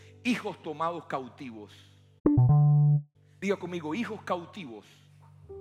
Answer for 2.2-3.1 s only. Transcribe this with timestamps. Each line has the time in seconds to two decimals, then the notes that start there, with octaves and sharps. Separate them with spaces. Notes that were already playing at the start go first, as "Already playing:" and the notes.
2.26 D4
2.37 B2
2.49 D3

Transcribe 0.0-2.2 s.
hijos tomados cautivos.